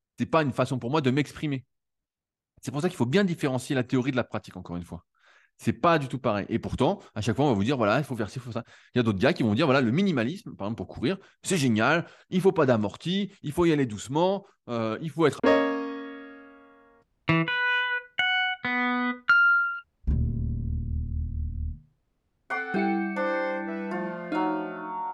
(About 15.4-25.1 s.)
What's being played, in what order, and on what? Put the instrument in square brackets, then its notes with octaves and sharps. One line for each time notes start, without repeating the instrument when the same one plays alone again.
[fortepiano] A#3 C#4 C#5 D#5
[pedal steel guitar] E3
B4
F#5
B3
F6
[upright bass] D#1 D2
[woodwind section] C4 A4 [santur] F#5 C6 D6
[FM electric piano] G3 E4 C#7 [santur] G5
[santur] D4 [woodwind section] C5
[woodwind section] B4 E5
[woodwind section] F3 A3 [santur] F4
[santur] F#3 F5 [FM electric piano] D#4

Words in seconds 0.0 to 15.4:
pas une façon pour moi de m'exprimer. C'est pour ça qu'il faut bien différencier la théorie de la pratique, encore une fois. C'est pas du tout pareil. Et pourtant, à chaque fois, on va vous dire, voilà, il faut faire ci, il faut ça. Il y a d'autres gars qui vont dire, voilà, le minimalisme, par exemple, pour courir, c'est génial, il faut pas d'amorti, il faut y aller doucement, euh, il faut être